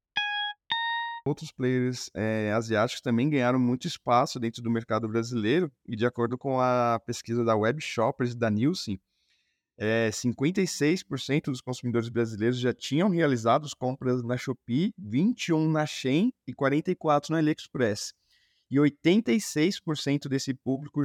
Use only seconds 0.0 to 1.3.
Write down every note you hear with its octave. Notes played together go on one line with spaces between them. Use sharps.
G#5
A#5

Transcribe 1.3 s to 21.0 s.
outros players é, asiáticos também ganharam muito espaço dentro do mercado brasileiro. E de acordo com a pesquisa da Web Shoppers da Nielsen, é, 56% dos consumidores brasileiros já tinham realizado as compras na Shopee, 21% na Shein e 44% no AliExpress. E 86% desse público